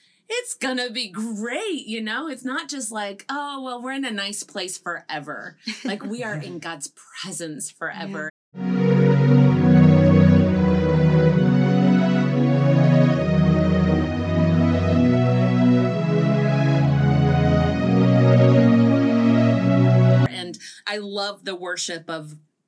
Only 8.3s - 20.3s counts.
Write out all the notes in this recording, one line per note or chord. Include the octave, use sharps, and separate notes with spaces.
C#3 F#3 B3 A#4
F#2 D#3 F#3 B3 C#5
C#5
E2 D#3 F#3 B4
C#3 F#3 B3 F#5
E5
C#3 E3 B3 C#5
D#5
E2 D#3 F#3
F#2 E3 B3 D#5
E5
B2 F#3 B3
C#3 E3 G#3
G#5
E2 C#3 G#3 F#5
D#5
B2 F#3 A#3 C#4 D#5
C#5
A#2 A#3 C#4 D#5
E5
B2 F#3 C#4
F#5